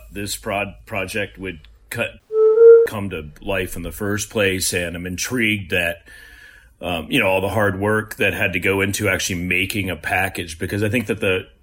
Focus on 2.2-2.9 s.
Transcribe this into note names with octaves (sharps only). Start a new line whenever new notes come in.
A4
A#4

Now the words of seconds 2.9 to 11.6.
come to life in the first place, and I'm intrigued that, um, you know, all the hard work that had to go into actually making a package because I think that the,